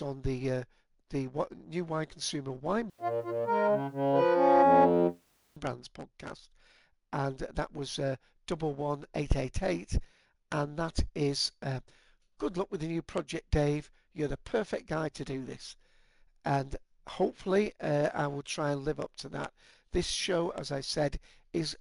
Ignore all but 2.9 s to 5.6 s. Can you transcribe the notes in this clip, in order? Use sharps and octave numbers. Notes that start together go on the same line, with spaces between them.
A#2 F4
A#2 F4
G#3 A#4
C#3
C#3
F3 B4
C#4
F2